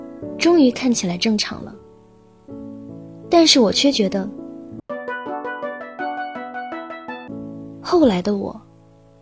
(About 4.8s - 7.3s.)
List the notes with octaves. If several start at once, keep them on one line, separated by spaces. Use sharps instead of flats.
B3 D5
B4
D4 F#4 A4
B4
B3 D5
E5
D4 F#4 F#5
F#5
B3 E5
F#5
E4 E5
E5
B3 A5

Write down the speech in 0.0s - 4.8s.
终于看起来正常了，但是我却觉得，